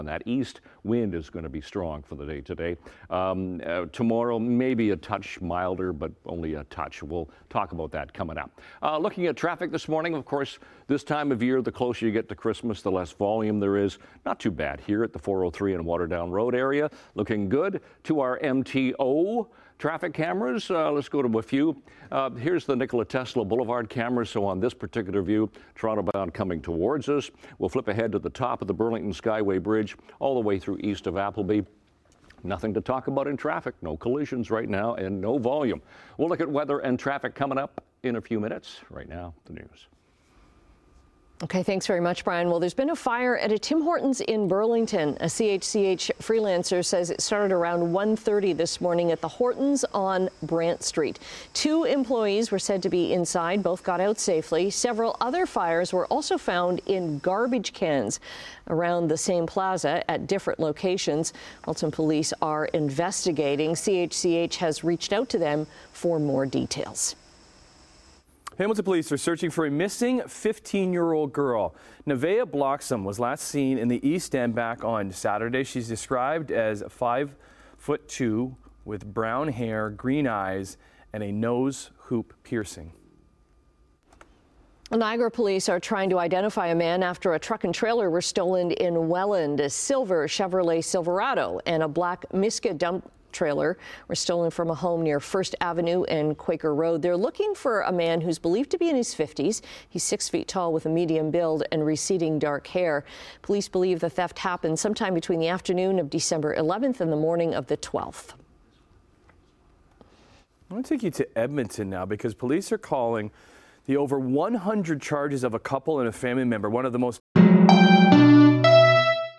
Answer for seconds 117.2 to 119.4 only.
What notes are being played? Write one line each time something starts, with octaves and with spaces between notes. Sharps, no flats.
F3 F#3 G#3
G5
B2 D4
E5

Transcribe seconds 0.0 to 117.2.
That east wind is going to be strong for the day today. Um, uh, tomorrow, maybe a touch milder, but only a touch. We'll talk about that coming up. Uh, looking at traffic this morning, of course, this time of year, the closer you get to Christmas, the less volume there is. Not too bad here at the 403 and Waterdown Road area. Looking good to our MTO traffic cameras. Uh, let's go to a few. Uh, here's the Nikola Tesla Boulevard camera. So on this particular view, Toronto bound coming towards us. We'll flip ahead to the top of the Burlington Skyway Bridge, all the way through east of Appleby. Nothing to talk about in traffic. No collisions right now and no volume. We'll look at weather and traffic coming up in a few minutes. Right now, the news. Okay, thanks very much, Brian. Well, there's been a fire at a Tim Hortons in Burlington. A CHCH freelancer says it started around 1:30 this morning at the Hortons on Brant Street. Two employees were said to be inside. Both got out safely. Several other fires were also found in garbage cans around the same plaza at different locations. Halton police are investigating. CHCH has reached out to them for more details. Hamilton police are searching for a missing 15 year old girl. Nevaeh Bloxham was last seen in the East End back on Saturday. She's described as five foot two with brown hair, green eyes, and a nose hoop piercing. Niagara police are trying to identify a man after a truck and trailer were stolen in Welland. A silver Chevrolet Silverado and a black Miska dump trailer were stolen from a home near First Avenue and Quaker Road. They're looking for a man who's believed to be in his 50s. He's six feet tall with a medium build and receding dark hair. Police believe the theft happened sometime between the afternoon of December 11th and the morning of the 12th. I want to take you to Edmonton now because police are calling the over 100 charges of a couple and a family member one of the most